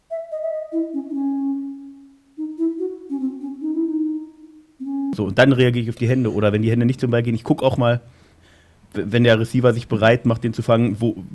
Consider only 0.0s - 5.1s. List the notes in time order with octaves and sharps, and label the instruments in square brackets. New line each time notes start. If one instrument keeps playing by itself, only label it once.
[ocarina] E5
D#5
E5
D#5
E4
C#4
D#4
C#4
D#4
E4
F#4
C#4
C4
C#4
D#4
E4
D#4
C4
C#4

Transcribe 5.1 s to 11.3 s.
So, und dann reagiere ich auf die Hände. Oder wenn die Hände nicht zum Ball gehen, ich gucke auch mal, wenn der Receiver sich bereit macht, den zu fangen, wo,